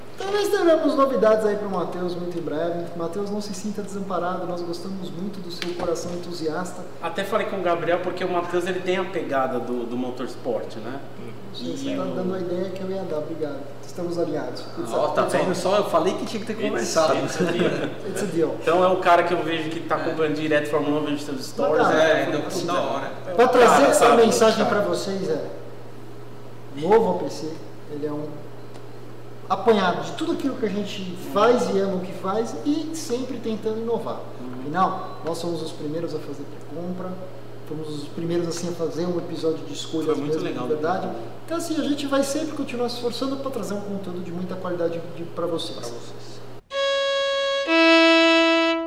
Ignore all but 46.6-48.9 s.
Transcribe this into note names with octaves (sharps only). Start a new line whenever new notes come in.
C#5
E4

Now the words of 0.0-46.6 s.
Talvez teremos novidades aí para o Matheus muito em breve. Matheus, não se sinta desamparado, nós gostamos muito do seu coração entusiasta. Até falei com o Gabriel porque o Matheus ele tem a pegada do, do motorsport, né? Você está dando a ideia que eu ia dar, obrigado. Estamos alinhados. It's a- Ó, tá it's a- vendo só? Eu falei que tinha que ter conversado. It's- it's a deal. A. Então é um cara que eu vejo que tá acompanhando direto Fórmula 1, vejo seus stories. Bacana. é, É, então, pô, da hora. Para trazer Cara, essa mensagem para vocês é novo APC, ele é um apanhado de tudo aquilo que a gente faz e ama o que faz e sempre tentando inovar. Afinal, nós somos os primeiros a fazer pré-compra, fomos os primeiros assim a fazer um episódio de escolhas Foi muito mesmo, legal, de verdade. Então assim, a gente vai sempre continuar se esforçando para trazer um conteúdo de muita qualidade para vocês. Pra vocês.